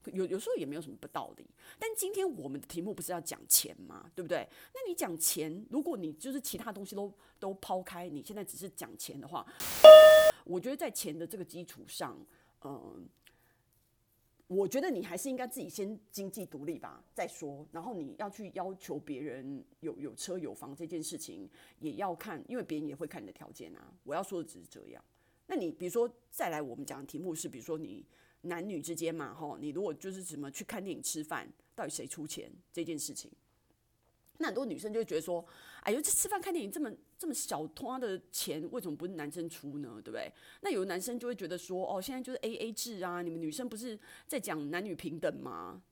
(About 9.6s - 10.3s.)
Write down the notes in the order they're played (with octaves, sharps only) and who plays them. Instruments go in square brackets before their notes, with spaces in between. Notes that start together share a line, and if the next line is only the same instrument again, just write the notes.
[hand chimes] D#5